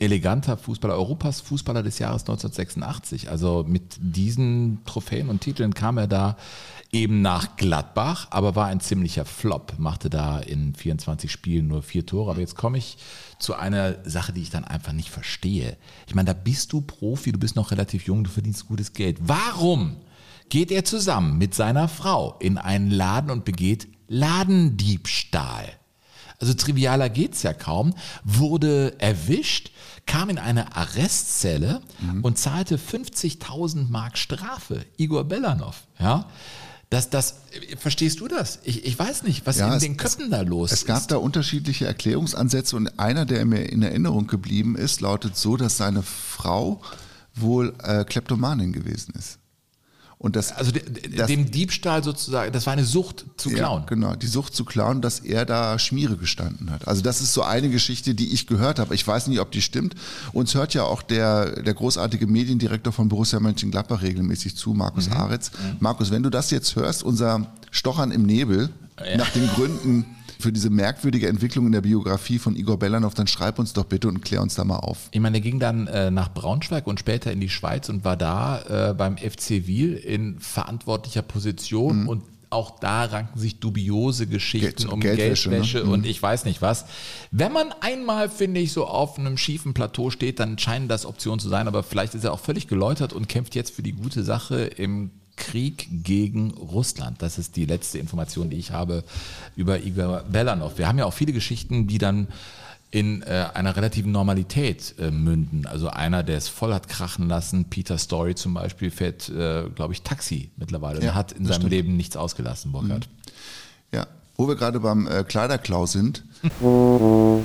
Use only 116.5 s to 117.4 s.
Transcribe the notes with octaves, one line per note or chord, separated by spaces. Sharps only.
B2
A2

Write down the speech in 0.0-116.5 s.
Eleganter Fußballer, Europas Fußballer des Jahres 1986. Also mit diesen Trophäen und Titeln kam er da eben nach Gladbach, aber war ein ziemlicher Flop, machte da in 24 Spielen nur vier Tore. Aber jetzt komme ich zu einer Sache, die ich dann einfach nicht verstehe. Ich meine, da bist du Profi, du bist noch relativ jung, du verdienst gutes Geld. Warum geht er zusammen mit seiner Frau in einen Laden und begeht Ladendiebstahl? Also trivialer geht's ja kaum, wurde erwischt, kam in eine Arrestzelle und zahlte 50.000 Mark Strafe. Igor Belanov, ja. Das, das, verstehst du das? Ich, ich weiß nicht, was Ja, in es- den Köpfen da los Es gab ist. da unterschiedliche Erklärungsansätze und einer, der mir in Erinnerung geblieben ist, lautet so, dass seine Frau wohl äh, Kleptomanin gewesen ist. Und das, Also das- dem Diebstahl sozusagen, das war eine Sucht zu klauen. Ja, genau, die Sucht zu klauen, dass er da Schmiere gestanden hat. Also das ist so eine Geschichte, die ich gehört habe. Ich weiß nicht, ob die stimmt. Uns hört ja auch der, der großartige Mediendirektor von Borussia Mönchengladbach regelmäßig zu, Markus Aretz. Markus, wenn du das jetzt hörst, unser Stochern im Nebel nach den Gründen für diese merkwürdige Entwicklung in der Biografie von Igor Belanov, dann schreib uns doch bitte und klär uns da mal auf. Ich meine, er ging dann äh, nach Braunschweig und später in die Schweiz und war da äh, beim FC Wiel in verantwortlicher Position und auch da ranken sich dubiose Geschichten Geld- um Geldwäsche, Geldwäsche, ne? und ich weiß nicht was. Wenn man einmal, finde ich, so auf einem schiefen Plateau steht, dann scheinen das Optionen zu sein, aber vielleicht ist er auch völlig geläutert und kämpft jetzt für die gute Sache im Krieg gegen Russland. Das ist die letzte Information, die ich habe über Igor Belanov. Wir haben ja auch viele Geschichten, die dann in äh, einer relativen Normalität äh, münden. Also einer, der es voll hat krachen lassen, Peter Story zum Beispiel, fährt, äh, glaube ich, Taxi mittlerweile Ja, und hat in seinem stimmt. Leben nichts ausgelassen, Burkhard. Ja, wo wir gerade beim äh, Kleiderklau sind,